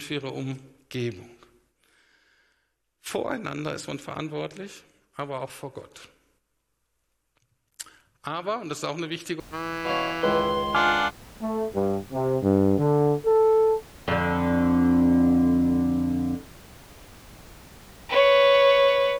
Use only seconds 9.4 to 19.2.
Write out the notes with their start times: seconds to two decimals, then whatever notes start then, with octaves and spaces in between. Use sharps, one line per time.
9.53 E3
9.85 B2 C#4 F5
10.23 C#2 D#3 B4 C6
10.75 D4 F4 F#5 G#5 D6 F6
11.41 A3
11.73 G2
12.12 C3
12.42 G2
12.78 D3
13.24 A4
14.08 F2 D3
18.09 B4 C#5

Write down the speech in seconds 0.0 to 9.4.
für ihre Umgebung. Voreinander ist man verantwortlich, aber auch vor Gott. Aber, und das ist auch eine wichtige